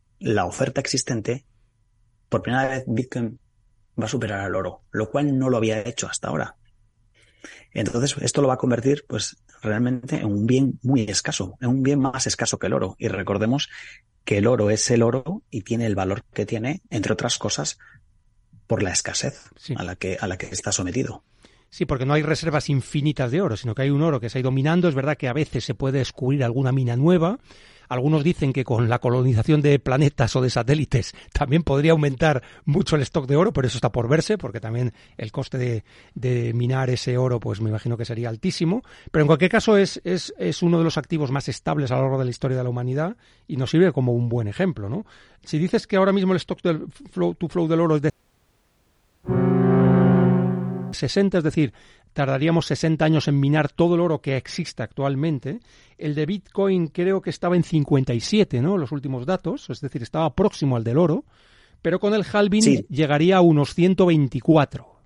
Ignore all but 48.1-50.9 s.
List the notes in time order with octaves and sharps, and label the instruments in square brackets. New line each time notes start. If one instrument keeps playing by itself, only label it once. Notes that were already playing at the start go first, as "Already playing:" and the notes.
[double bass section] C3 F#3